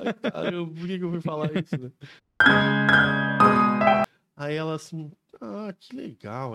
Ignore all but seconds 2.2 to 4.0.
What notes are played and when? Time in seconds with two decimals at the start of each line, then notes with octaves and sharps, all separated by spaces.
2.40 G6
2.46 C#3 G#3 G#6
2.89 G#6
2.93 G6
3.40 B2 G#3 D#6
3.81 E5
3.87 G5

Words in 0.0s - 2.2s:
Aí eu, por que, que eu fui falar isso, né?